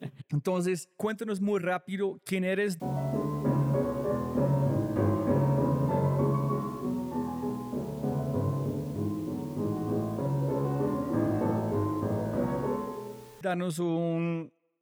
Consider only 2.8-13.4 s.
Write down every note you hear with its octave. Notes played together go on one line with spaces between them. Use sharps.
D2 C#3 F#3 F#5
E5
D2 D3 G#3
D2 C#3 E3 G#3
C#2 B2 G#3 C#5
E1 E2 B2 G#3 D5
D2 C#3 F#3
A1 G#2 E3
G#1 F#2 E3 G#3 C#5
D2 C#3 F#3 C#5
E1 D2 C#3 E3 G#3
F#1 F#2 C#3 G#3 A5
B5
D2 C#3 E3 G#3 C#6
C#6
B1 B2 G#3 C#6
E2 B2 F#3
E2 B2 G#3 A5
G#5
B1 B2 G#3 G#5
D2 D3 F#3
E1 D2 C#3 G#3 F#5
E5
G#1 F#2 C#3 G#3 B4
E1 D2 D3
G#1 G#2 E3 G#3
E2 D3 F#3
A1 G#2 E3 G#3 G#4
F#4
A1 A2 G#3
C#2 C#3 F#3
B4
C#2 C#3 G#3 A4
G#4
F#4
E2 B2 G#3 D4
C#4
A1 G#2 E3 D4
E4
F#4
A1 A2 F#3 A4
G#1 G#2 G#3
A1 A2 F#3
B4
C#2 B2 F#3 B4
C#5
B2 G#3 A4